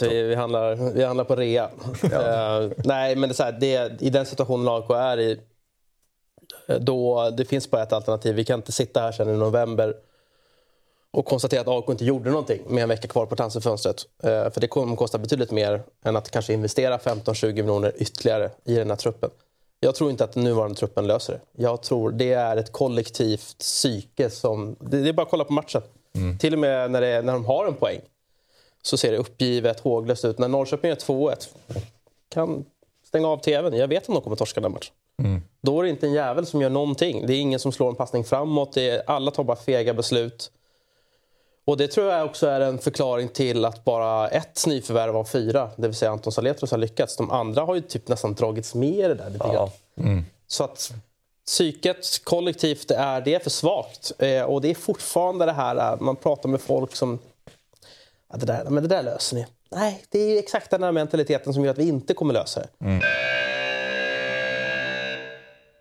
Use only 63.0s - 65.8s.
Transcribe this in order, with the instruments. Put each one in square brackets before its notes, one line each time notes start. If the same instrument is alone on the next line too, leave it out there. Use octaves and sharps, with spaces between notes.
[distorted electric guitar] C5 D5 [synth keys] G6 D#7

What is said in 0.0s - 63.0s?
Vi, vi, handlar, vi handlar på rea. Eh, nej, men det är så här, det, i den situationen AIK är i, då det finns bara ett alternativ. Vi kan inte sitta här sen i november och konstatera att AIK inte gjorde någonting med en vecka kvar på transferfönstret. Eh, för det kommer kosta betydligt mer än att kanske investera 15-20 miljoner ytterligare i den här truppen. Jag tror inte att den nuvarande truppen löser det. Jag tror det är ett kollektivt psyke som... Det, det är bara att kolla på matchen. Till och med när, det, när de har en poäng så ser det uppgivet, håglöst ut. När Norrköping är 2-1 kan stänga av tvn. Jag vet om de kommer torska den matchen. Då är det inte en jävel som gör någonting. Det är ingen som slår en passning framåt. Det är, alla tar bara fega beslut. Och det tror jag också är en förklaring till att bara ett nyförvärv av fyra, det vill säga Anton Saletros, har lyckats. De andra har ju typ nästan dragits med i det där lite grann. Så att psyket kollektivt är, det är för svagt. Eh, och det är fortfarande det här, eh, man pratar med folk som Ja, det, där, men det där löser ni. Nej, det är exakt den här mentaliteten som gör att vi inte kommer lösa det.